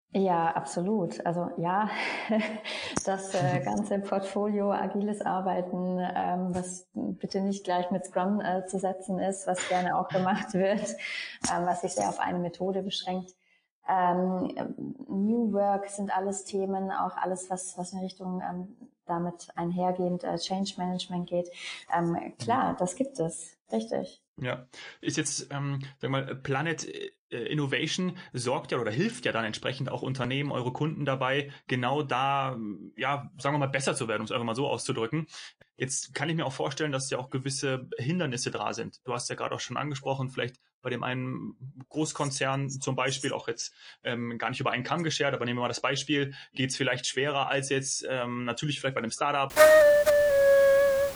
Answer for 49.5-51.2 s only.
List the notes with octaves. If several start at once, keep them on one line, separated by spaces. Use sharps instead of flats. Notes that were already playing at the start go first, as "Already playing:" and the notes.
D#5
D5
D#5
D5
C#5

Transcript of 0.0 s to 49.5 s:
Ja, absolut. Also ja, das äh, ganze Portfolio agiles Arbeiten, ähm, was bitte nicht gleich mit Scrum äh, zu setzen ist, was gerne auch gemacht wird, ähm, was sich sehr auf eine Methode beschränkt. Ähm, New Work sind alles Themen, auch alles, was, was in Richtung ähm, damit einhergehend äh, Change Management geht. Ähm, klar, das gibt es, richtig. Ja, ist jetzt, ähm, sag mal, Planet äh, Innovation sorgt ja oder hilft ja dann entsprechend auch Unternehmen, eure Kunden dabei, genau da, ja, sagen wir mal, besser zu werden, um es einfach mal so auszudrücken. Jetzt kann ich mir auch vorstellen, dass ja auch gewisse Hindernisse da sind. Du hast ja gerade auch schon angesprochen, vielleicht bei dem einen Großkonzern zum Beispiel auch jetzt ähm, gar nicht über einen Kamm geschert, aber nehmen wir mal das Beispiel, geht es vielleicht schwerer als jetzt ähm, natürlich vielleicht bei einem Startup,